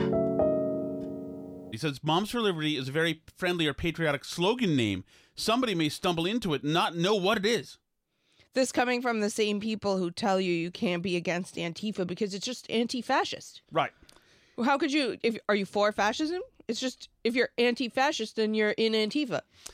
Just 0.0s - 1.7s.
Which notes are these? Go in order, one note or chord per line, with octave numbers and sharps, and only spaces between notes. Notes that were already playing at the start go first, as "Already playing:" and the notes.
Already playing: C#3 F#3 A3 C#4
E5
D#5